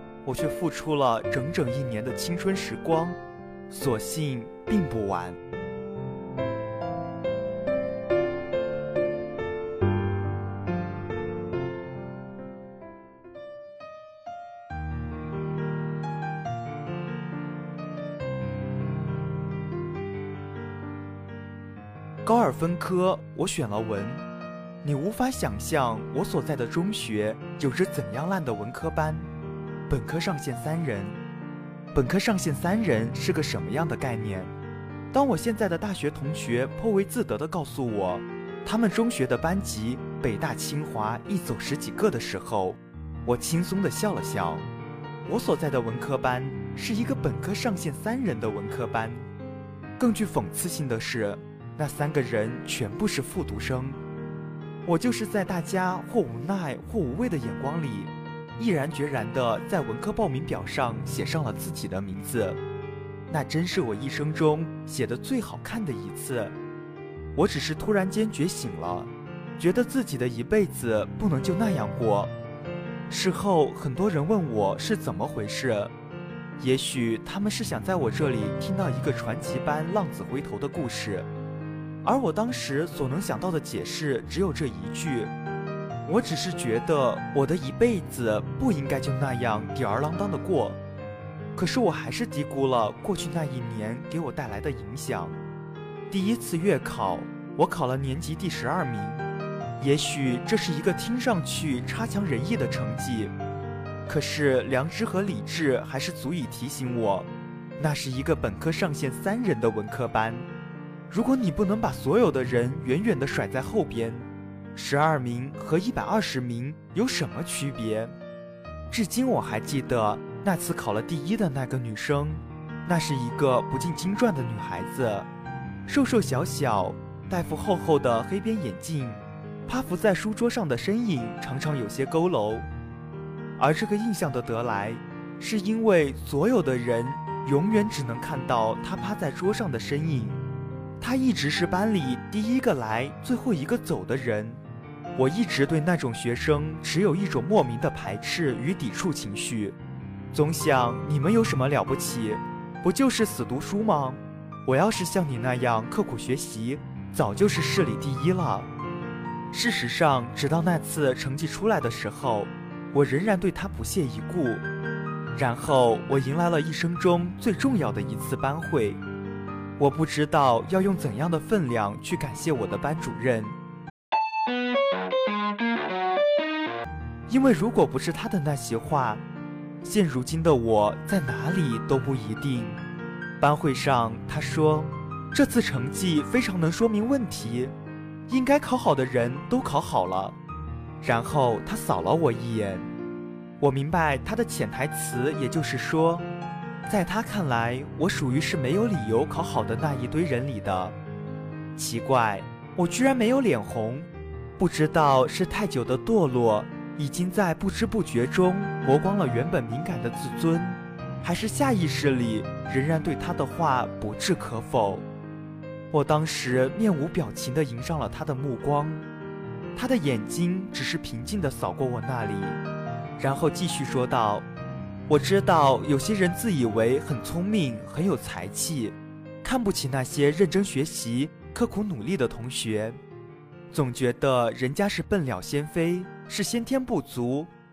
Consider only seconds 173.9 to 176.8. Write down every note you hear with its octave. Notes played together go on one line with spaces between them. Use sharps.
A5
B3
C#5
F#2
C5
G#3
A#3
D2
F#3
D5
D#4
A#2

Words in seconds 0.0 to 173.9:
我却付出了整整一年的青春时光，所幸并不晚。二分科，我选了文。你无法想象我所在的中学有着怎样烂的文科班。本科上线三人，本科上线三人是个什么样的概念？当我现在的大学同学颇为自得地告诉我，他们中学的班级北大清华一走十几个的时候，我轻松地笑了笑。我所在的文科班是一个本科上线三人的文科班，更具讽刺性的是，那三个人全部是复读生。我就是在大家或无奈或无畏的眼光里，毅然决然地在文科报名表上写上了自己的名字。那真是我一生中写的最好看的一次。我只是突然间觉醒了，觉得自己的一辈子不能就那样过。事后很多人问我是怎么回事，也许他们是想在我这里听到一个传奇般浪子回头的故事，而我当时所能想到的解释只有这一句：我只是觉得我的一辈子不应该就那样吊儿郎当的过。可是我还是低估了过去那一年给我带来的影响。第一次月考，我考了年级第十二名。也许这是一个听上去差强人意的成绩，可是良知和理智还是足以提醒我，那是一个本科上线三人的文科班。如果你不能把所有的人远远地甩在后边，十二名和一百二十名有什么区别？至今我还记得。那次考了第一的那个女生，那是一个不进京传的女孩子，瘦瘦小小，戴副厚厚的黑边眼镜，趴伏在书桌上的身影常常有些佝偻。而这个印象的得来，是因为所有的人永远只能看到她趴在桌上的身影。他一直是班里第一个来、最后一个走的人。我一直对那种学生持有一种莫名的排斥与抵触情绪。总想你们有什么了不起？不就是死读书吗？我要是像你那样刻苦学习，早就是市里第一了。事实上，直到那次成绩出来的时候，我仍然对他不屑一顾。然后我迎来了一生中最重要的一次班会，我不知道要用怎样的分量去感谢我的班主任，